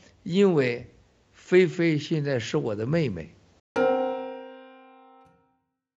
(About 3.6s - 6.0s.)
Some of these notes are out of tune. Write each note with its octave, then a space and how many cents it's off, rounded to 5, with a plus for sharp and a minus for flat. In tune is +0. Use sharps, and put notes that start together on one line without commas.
C4 +0 A#4 +10 F#5 +20